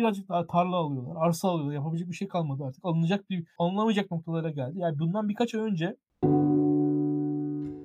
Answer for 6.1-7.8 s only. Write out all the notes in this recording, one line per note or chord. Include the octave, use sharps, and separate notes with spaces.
D3 B3 F#4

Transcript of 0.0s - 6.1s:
Birazcık daha tarla alıyorlar. Arsa alıyorlar. Yapabilecek bir şey kalmadı artık. Alınacak bir, alınamayacak noktalara geldi. Yani bundan birkaç ay önce